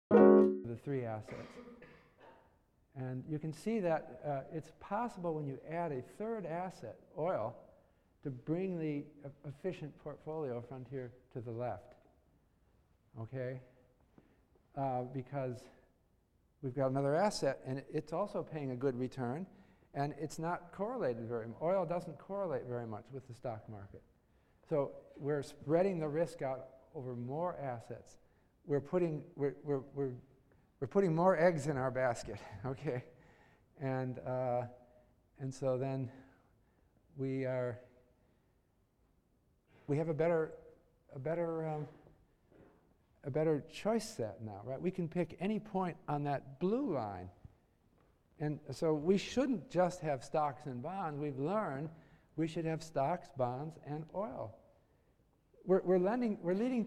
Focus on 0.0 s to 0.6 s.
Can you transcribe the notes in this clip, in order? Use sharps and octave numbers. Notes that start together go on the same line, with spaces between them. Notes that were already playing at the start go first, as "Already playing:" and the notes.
G#3 C#4 F#4 A#4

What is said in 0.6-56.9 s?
the three assets. And you can see that uh, it's possible when you add a third asset, oil, to bring the efficient portfolio frontier to the left. Okay? Uh, because we've got another asset and it's also paying a good return and it's not correlated very much. Oil doesn't correlate very much with the stock market. So we're spreading the risk out over more assets. We're putting, we're, we're, we're we're putting more eggs in our basket, okay? And, uh, and so then we are, we have a better, a better, um, a better choice set now, right? We can pick any point on that blue line. And so we shouldn't just have stocks and bonds. We've learned we should have stocks, bonds, and oil. We're, we're, lending, we're leading